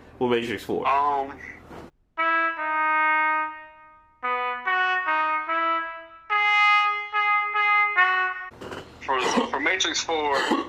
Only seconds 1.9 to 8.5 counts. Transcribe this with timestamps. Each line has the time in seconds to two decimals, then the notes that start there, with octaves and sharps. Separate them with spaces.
2.18 E4
2.59 D#4
4.24 B3
4.66 F#4
5.07 D#4
5.48 E4
6.31 G#4
7.14 G#4
7.55 G#4
7.96 F#4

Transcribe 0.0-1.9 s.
With Matrix Four. um,